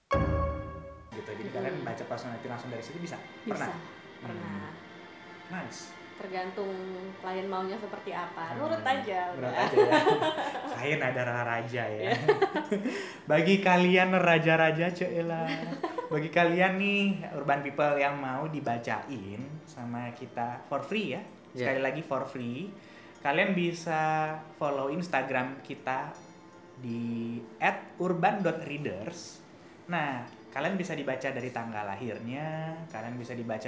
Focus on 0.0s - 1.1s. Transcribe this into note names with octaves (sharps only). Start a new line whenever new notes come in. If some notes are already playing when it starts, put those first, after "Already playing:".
A1 D#2 C#5 C#6